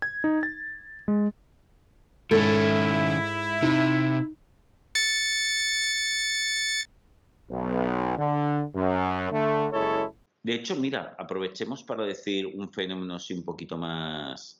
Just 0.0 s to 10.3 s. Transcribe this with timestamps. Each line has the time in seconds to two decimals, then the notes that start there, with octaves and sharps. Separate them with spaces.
0.02 G#6
0.24 D#4
0.43 A6
1.08 G#3
2.31 G#2 D#3 C#4 E4 A4
3.62 C3 D#4
4.95 A6 C#7
7.50 B1
8.18 D3
8.75 F#2
9.32 D3 A3
9.72 F#1 G#3 E4 A4 C#5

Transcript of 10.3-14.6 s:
De hecho, mira, aprovechemos para decir un fenómeno así un poquito más.